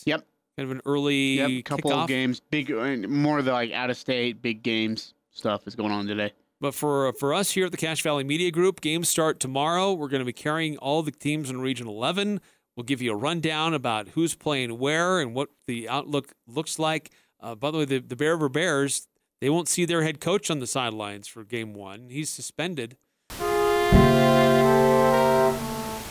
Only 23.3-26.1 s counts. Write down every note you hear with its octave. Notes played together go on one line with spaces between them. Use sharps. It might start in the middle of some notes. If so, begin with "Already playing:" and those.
F4 G#4
C#3 A#3 G4 C5 E5
A4
A#4
A3